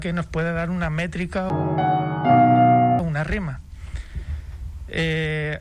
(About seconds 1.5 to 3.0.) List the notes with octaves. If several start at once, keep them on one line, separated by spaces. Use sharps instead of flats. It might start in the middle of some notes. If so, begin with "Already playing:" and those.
Already playing: F#1 F#2 D#3 G#5
F#5
B1 B2 F5
F5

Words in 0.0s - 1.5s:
que nos puede dar una métrica